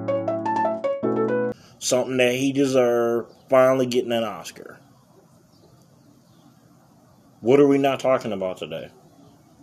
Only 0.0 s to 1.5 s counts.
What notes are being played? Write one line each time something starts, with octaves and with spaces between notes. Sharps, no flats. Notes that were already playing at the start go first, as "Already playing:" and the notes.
Already playing: A2 F#3 C#4
C#5
E5
A5
A5
E5
C#5
B2 A3 C#4 E4 A4
A4
B4